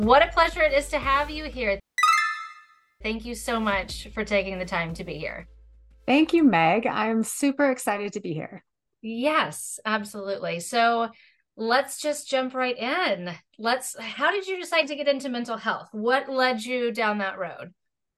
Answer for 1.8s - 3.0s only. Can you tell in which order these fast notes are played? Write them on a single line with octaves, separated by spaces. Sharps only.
B6 D#6 E6 C7 A6